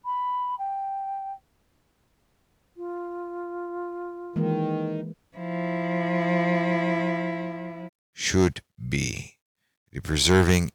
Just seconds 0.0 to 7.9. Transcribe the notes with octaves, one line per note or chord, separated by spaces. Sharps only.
B5
G5
F4
D#3 E3 G#3 A#3
F3 E4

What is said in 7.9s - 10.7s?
should be the preserving